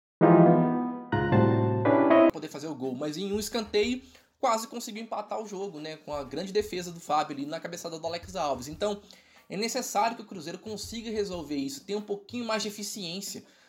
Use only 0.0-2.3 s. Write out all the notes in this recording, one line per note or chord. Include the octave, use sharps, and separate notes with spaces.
E3 F3 G#3 D#4 F4 G4
B3
C#2 G#2 F4 A#5 F#6
A2 C3 G3 F#4 C5 A5
C#4 D4 E4 G4 B4
C4 E4 C#5 D#5